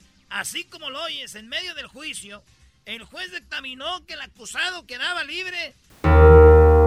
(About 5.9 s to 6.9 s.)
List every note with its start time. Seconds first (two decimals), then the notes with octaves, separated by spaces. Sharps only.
6.04 D#2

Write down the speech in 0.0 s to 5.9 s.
Así como lo oyes, en medio del juicio, el juez dictaminó que el acusado quedaba libre